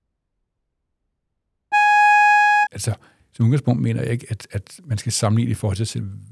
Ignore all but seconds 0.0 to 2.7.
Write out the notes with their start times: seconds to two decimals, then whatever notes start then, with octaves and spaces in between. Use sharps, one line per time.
1.73 G#5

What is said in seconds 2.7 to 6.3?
Altså, som udgangspunkt mener jeg ikke, at, at man skal sammenligne i forhold til,